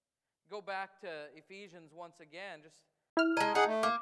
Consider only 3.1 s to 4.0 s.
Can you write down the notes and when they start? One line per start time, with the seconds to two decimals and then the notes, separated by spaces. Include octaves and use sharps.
3.17 E4 F6
3.37 G#3 D#5 A5 A#5 G#6
3.55 D#4 G#4 F#5
3.67 A3
3.83 A#3 D6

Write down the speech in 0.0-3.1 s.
Go back to Ephesians once again, just